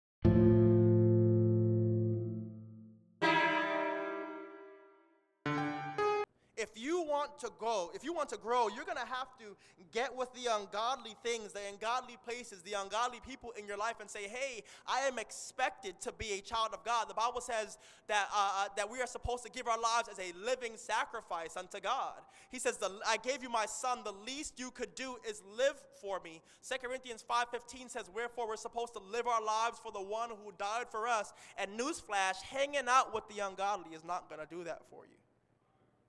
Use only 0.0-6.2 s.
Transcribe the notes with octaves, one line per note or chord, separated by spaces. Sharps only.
A2 F3
G3 D#4 E4
D3
G5
G#4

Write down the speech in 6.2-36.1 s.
if you want to go, if you want to grow, you're going to have to get with the ungodly things, the ungodly places, the ungodly people in your life and say, hey, I am expected to be a child of God. The Bible says that, uh, uh that we are supposed to give our lives as a living sacrifice unto God. He says, I gave you my son. The least you could do is live for me. 2 Corinthians 5.15 says, wherefore we're supposed to live our lives for the one who died for us. And newsflash, hanging out with the ungodly is not going to do that for you.